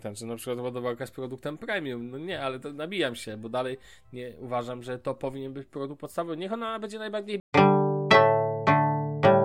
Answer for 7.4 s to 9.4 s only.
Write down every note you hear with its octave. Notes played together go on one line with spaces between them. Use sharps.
D3 G3
A2 A3 E5
D3 A3
A2 G3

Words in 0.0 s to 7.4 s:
ten, że na przykład ładowarka z produktem premium. No nie, ale to nabijam się, bo dalej nie uważam, że to powinien być produkt podstawowy. Niech ona będzie najbardziej